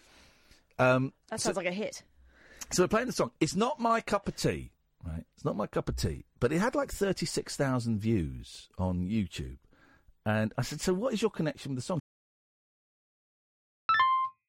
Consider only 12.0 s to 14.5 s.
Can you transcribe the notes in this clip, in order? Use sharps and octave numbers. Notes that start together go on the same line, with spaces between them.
E6
A6
C6